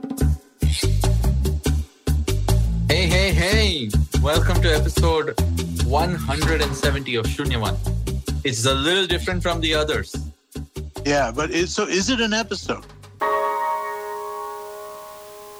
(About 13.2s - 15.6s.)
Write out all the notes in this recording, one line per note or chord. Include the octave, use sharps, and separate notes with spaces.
G#3 C#5 A#5 C#6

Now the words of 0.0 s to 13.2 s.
Hey, hey, hey! Welcome to episode 170 of Shunya One. It's a little different from the others. Yeah, but is, so is it an episode?